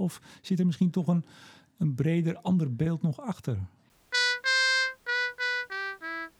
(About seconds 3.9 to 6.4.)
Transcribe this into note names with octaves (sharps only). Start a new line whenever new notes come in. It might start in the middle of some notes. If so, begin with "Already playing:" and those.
B4
C5
B4
B4
G4
E4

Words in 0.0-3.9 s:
Of zit er misschien toch een, een breder ander beeld nog achter?